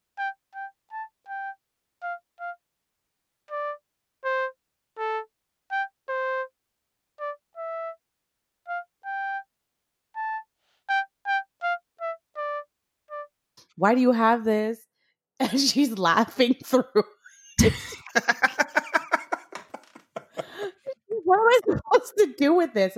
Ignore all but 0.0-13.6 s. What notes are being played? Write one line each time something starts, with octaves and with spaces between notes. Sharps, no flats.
G5
G5
A5
G5
F5
F5
D5
C5
A4
G5
C5
D5
E5
F5
G5
A5
G5
G5
F5
E5
D5
D5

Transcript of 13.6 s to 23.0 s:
Why do you have this?" And she's laughing through. what am I supposed to do with this?